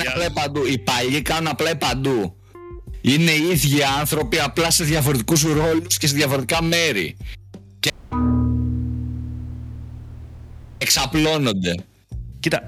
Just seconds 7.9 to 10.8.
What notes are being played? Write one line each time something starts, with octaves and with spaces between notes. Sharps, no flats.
D#2 A#2 B3 B5 D#6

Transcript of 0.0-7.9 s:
Ταιριάζουν. απλά παντού. Οι παλιοί κάνουν απλά παντού. Είναι οι ίδιοι άνθρωποι απλά σε διαφορετικούς ρόλους και σε διαφορετικά μέρη. Και